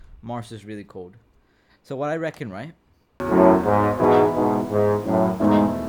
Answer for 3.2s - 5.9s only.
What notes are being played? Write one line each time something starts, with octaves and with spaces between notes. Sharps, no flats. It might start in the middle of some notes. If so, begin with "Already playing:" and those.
Already playing: E2 C#3 F#3 C#4
F#2 A2
G#2
G#2 B2 E3 B3 E4
G#2 B2
G#2
F#2 A2
E2 G#2 B2 A3 E4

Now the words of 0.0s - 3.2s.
mars is really cold so what i reckon right